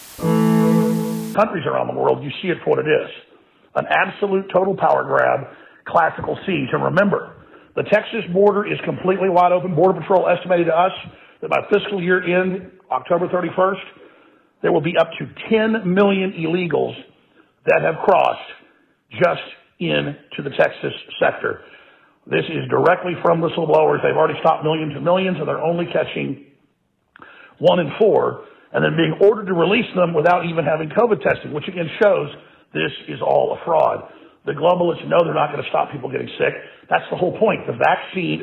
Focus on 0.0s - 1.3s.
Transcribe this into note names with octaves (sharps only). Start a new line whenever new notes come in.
E3 A3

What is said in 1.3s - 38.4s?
countries around the world, you see it for what it is. An absolute total power grab, classical siege. And remember, the Texas border is completely wide open. Border Patrol estimated to us that by fiscal year end, October 31st, there will be up to 10 million illegals that have crossed just into the Texas sector. This is directly from whistleblowers. They've already stopped millions and millions, and they're only catching one in four, and then being ordered to release them without even having COVID testing, which again shows this is all a fraud. The globalists know they're not going to stop people getting sick. That's the whole point. The vaccine